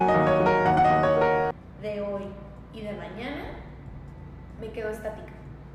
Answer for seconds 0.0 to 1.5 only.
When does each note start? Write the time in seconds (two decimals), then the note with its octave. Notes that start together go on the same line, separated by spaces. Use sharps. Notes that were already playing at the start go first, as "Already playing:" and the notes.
Already playing: F#3 A#3 G#5
0.08 D#5
0.14 D#2
0.27 C#5
0.40 F#3
0.46 A#4
0.65 D#2 F#5
0.77 F#5
0.84 D#5
0.90 D#2
1.03 C#5
1.16 A#3
1.21 A#4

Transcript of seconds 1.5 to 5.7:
de hoy y de mañana, me quedo estática.